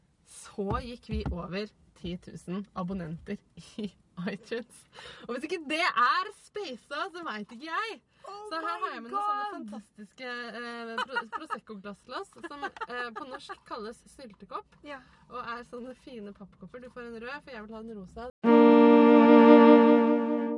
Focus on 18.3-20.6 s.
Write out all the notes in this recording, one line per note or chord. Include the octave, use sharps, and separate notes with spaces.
A#3 D4